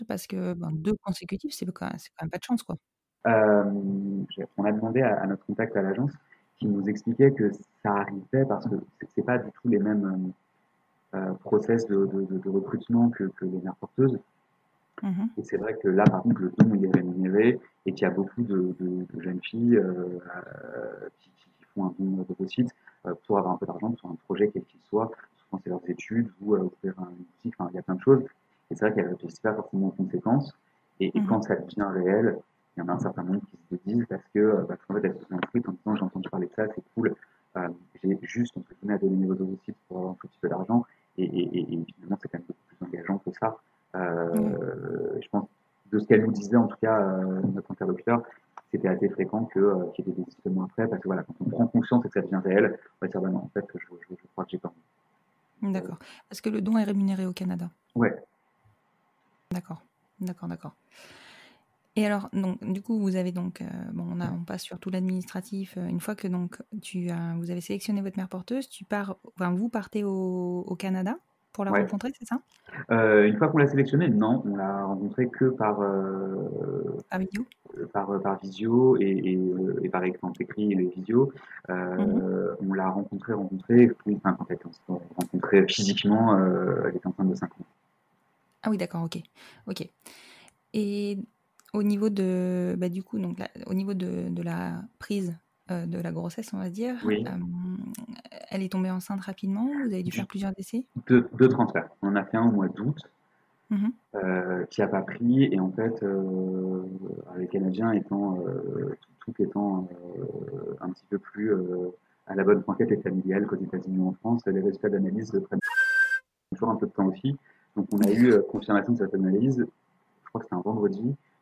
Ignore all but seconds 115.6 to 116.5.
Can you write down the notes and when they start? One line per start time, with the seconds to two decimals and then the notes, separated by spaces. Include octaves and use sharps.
115.63 G#6
115.69 A#5
115.74 G6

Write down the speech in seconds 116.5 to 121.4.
toujours un peu de temps aussi. Donc on a eu euh, confirmation de cette analyse, je crois que c'était un vendredi,